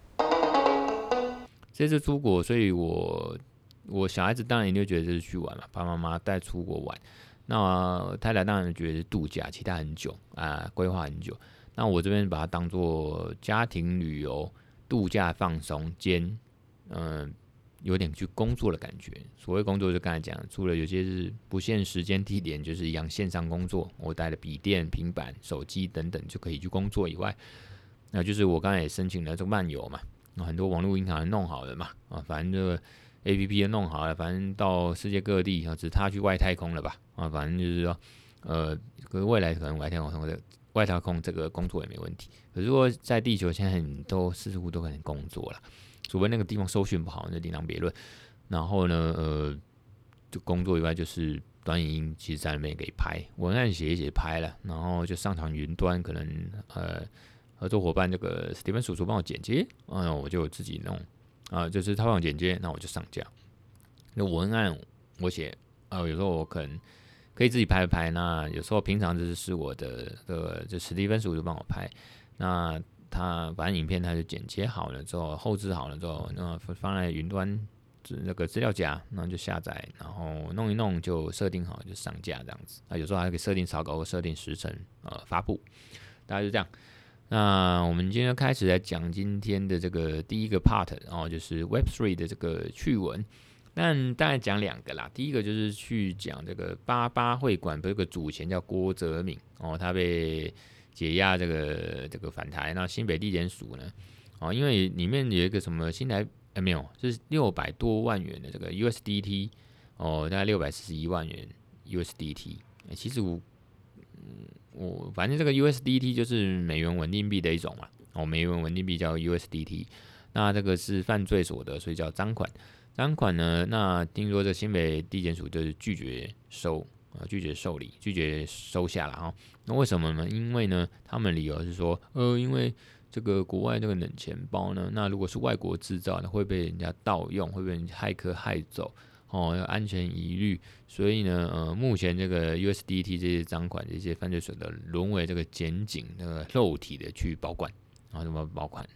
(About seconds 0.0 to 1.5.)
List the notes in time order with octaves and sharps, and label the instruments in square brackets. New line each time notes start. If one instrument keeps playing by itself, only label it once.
[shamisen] D#3 D#4
E3 E4
D#3 D#4
C#3 C#4
C#3 C#4
A3
B3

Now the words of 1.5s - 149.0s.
这次出国，所以我我小孩子当然也就觉得这是去玩嘛，爸爸妈妈带出国玩。那太太当然觉得是度假，期待很久啊，规划很久。那我这边把它当做家庭旅游、度假放松兼嗯。有点去工作的感觉。所谓工作，就刚才讲，除了有些是不限时间地点，就是一样线上工作，我带了笔电、平板、手机等等就可以去工作以外，那就是我刚才也申请了这个漫游嘛，很多网络银行弄好了嘛，啊，反正这个 APP 也弄好了，反正到世界各地啊，只差去外太空了吧，啊，反正就是说，呃，可是未来可能外太空或者外太空这个工作也没问题，可是如果在地球，现在很多似乎都可能工作了。除非那个地方搜寻不好，那另当别论。然后呢，呃，就工作以外，就是短影音，其实在那边给拍，文案写一写拍了，然后就上传云端，可能呃合作伙伴这个史蒂芬叔叔帮我剪接，嗯，我就自己弄啊、就是他帮我剪接，那我就上架。那文案我写啊、有时候我可能可以自己拍拍，那有时候平常就是是我的这个就史蒂芬叔叔帮我拍，那。他反正影片他就剪切好了之后，后置好了之后，那放在云端那个资料夹，然后就下载，然后弄一弄就设定好就上架这样子。啊，有时候还可以设定草稿或设定时程，呃，发布，大概就这样。那我们今天开始来讲今天的这个第一个 part，然后就是 Web Three 的这个趣闻。但大概讲两个啦，第一个就是去讲这个八八会馆有个主嫌叫郭泽敏哦，他被。解压这个这个反台，那新北地检署呢？哦，因为里面有一个什么新台哎没有，是六百多万元的这个 USDT 哦，大概六百四十一万元 USDT。其实我 嗯我反正这个 USDT 就是美元稳定币的一种嘛。哦，美元稳定币叫 USDT，那这个是犯罪所得，所以叫赃款。赃款呢，那听说这新北地检署就是拒绝收。啊，拒绝受理，拒绝收下了哈。那为什么呢？因为呢，他们理由是说，呃，因为这个国外这个冷钱包呢，那如果是外国制造的，会被人家盗用，会被人家骇客骇走，哦，要安全疑虑。所以呢，呃，目前这个 USDT 这些赃款，这些犯罪所得，沦为这个检警那个肉体的去保管 啊，怎么保管？